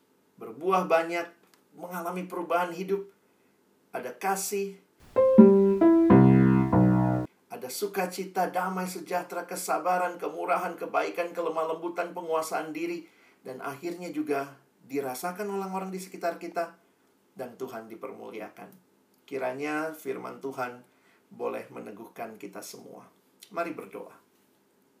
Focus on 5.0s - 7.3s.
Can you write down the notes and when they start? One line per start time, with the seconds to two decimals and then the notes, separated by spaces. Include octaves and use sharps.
5.16 C5
5.38 G3
5.81 E4
6.10 C2
6.72 B1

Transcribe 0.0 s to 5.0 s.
berbuah banyak, mengalami perubahan hidup, ada kasih,